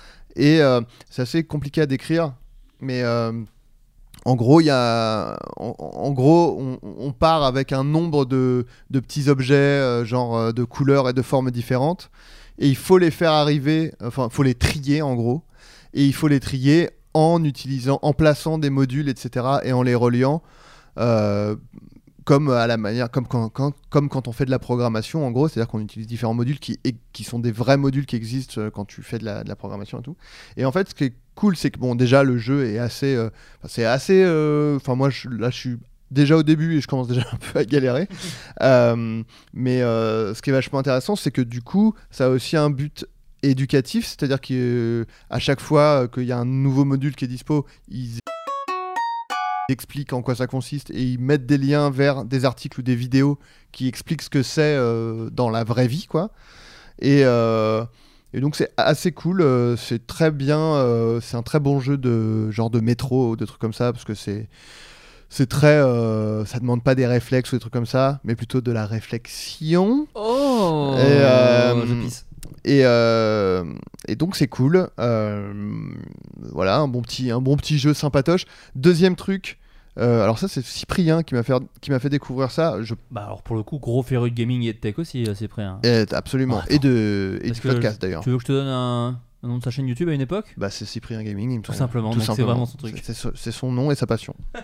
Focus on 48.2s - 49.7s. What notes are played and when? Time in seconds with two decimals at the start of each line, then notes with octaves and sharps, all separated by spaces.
48.27 E5
48.47 C#5
48.68 F#4
48.96 A#5
49.30 F#5 G#5 D6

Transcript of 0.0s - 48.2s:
Et euh, c'est assez compliqué à décrire, mais euh, en gros, y a, en, gros, on, part avec un nombre de, de petits objets, euh, genre euh, de couleurs et de formes différentes, et il faut les faire arriver, enfin, il faut les trier en gros, et il faut les trier en utilisant, en plaçant des modules, etc., et en les reliant. Comme à la manière, comme quand, quand- comme quand on fait de la programmation, en gros, c'est-à-dire qu'on utilise différents modules qui, qui sont des vrais modules qui existent quand tu fais de la, de la programmation et tout. Et en fait, ce qui est cool, c'est que bon, déjà le jeu est assez, euh, c'est assez, euh, enfin moi, je- là, je suis déjà au début et je commence déjà un peu à galérer. Euh, mais ce qui est vachement intéressant, c'est que du coup, ça a aussi un but éducatif, c'est-à-dire qu'à chaque fois qu'il y a un nouveau module qui est dispo, ils